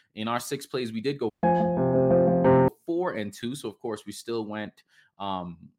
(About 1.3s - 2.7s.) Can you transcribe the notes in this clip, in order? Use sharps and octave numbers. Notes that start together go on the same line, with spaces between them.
F3 G#5
F3
C3
C3
F3
F3
C3